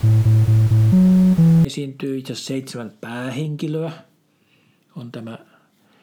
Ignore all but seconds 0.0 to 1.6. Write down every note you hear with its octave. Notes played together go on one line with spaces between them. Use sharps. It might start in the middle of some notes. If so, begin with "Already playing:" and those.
A2
A2
A2
A2
F#3
E3